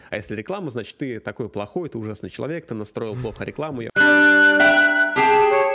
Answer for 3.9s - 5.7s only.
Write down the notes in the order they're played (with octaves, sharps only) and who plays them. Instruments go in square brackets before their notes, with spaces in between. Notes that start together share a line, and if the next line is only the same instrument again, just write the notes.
[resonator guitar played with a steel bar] G3 D4 [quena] F#6
[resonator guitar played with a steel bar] E5 G5 A#5
[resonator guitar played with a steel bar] G4 G#4 G5 [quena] A5
[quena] C#5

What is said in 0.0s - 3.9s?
А если реклама, значит, ты такой плохой, ты ужасный человек, ты настроил плохо рекламу, я